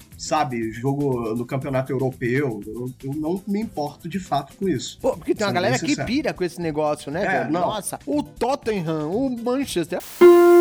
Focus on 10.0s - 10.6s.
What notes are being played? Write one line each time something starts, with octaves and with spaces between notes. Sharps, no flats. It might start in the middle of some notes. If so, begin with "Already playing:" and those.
F4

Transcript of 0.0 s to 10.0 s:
sabe, jogo no campeonato europeu. Eu, eu não me importo de fato com isso. Pô, porque tem uma galera que pira com esse negócio, né, É, velho? não. Nossa, o Tottenham, o Manchester.